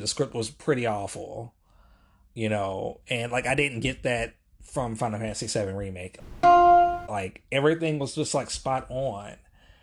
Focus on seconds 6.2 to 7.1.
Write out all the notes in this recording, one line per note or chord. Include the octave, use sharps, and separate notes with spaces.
F4